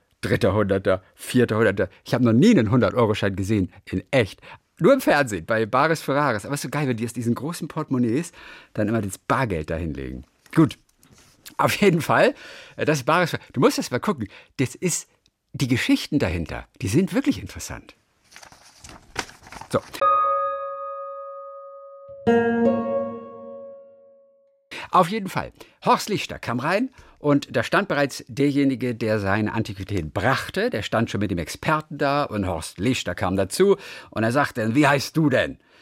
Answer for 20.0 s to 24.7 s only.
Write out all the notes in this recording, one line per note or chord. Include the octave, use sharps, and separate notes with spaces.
C#5 D#6
A#3
C#5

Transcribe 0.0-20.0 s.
dritter Hunderter, vierter Hunderter. Ich habe noch nie einen 100-Euro-Schein gesehen, in echt. Nur im Fernsehen, bei Bares Ferraris. Aber es ist so geil, wenn die aus diesen großen Portemonnaies dann immer das Bargeld dahinlegen. Gut. Auf jeden Fall, äh, das ist Bares Ferraris. Du musst das mal gucken. Das ist, die Geschichten dahinter, die sind wirklich interessant. So,